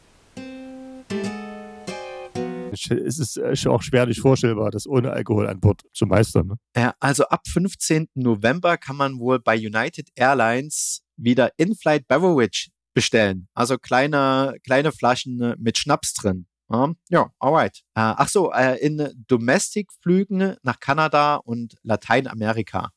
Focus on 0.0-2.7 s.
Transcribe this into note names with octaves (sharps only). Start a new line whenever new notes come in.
C4
G#3 A3 E4 G4 A4
G#3 A4 D#5 F#5
F#4 C5 D5 D#5 G5 G#5
F3 F#3 B3 F#4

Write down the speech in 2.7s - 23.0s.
Es ist äh, auch schwerlich vorstellbar, das ohne Alkohol an Bord zu meistern. Ne? Ja, also ab 15. November kann man wohl bei United Airlines wieder In-Flight Beverage bestellen. Also kleine, kleine Flaschen mit Schnaps drin. Ja, alright. Äh, ach so, äh, in Domestic-Flügen nach Kanada und Lateinamerika.